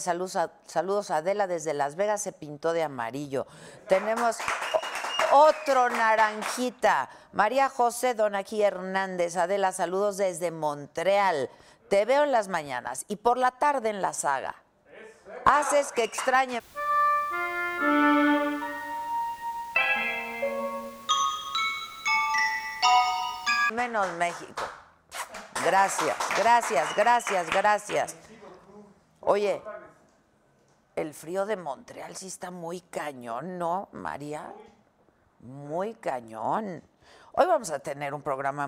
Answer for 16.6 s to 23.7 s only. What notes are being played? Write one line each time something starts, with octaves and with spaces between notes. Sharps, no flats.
D5
F4
D4 A4
A#5
C5 E5 G5 G#5
A#3 C7
C#5
C#6 D#6
E6 C#7
A5 D6 C#7
A#6 B6
F#5 A#5 B5 D#6
D6 G#6 D7 D#7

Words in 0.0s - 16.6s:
saludos a, saludos Adela desde Las Vegas, se pintó de amarillo. Tenemos otro naranjita. María José Donaquí Hernández, Adela, saludos desde Montreal. Te veo en las mañanas y por la tarde en la saga. Haces que extrañe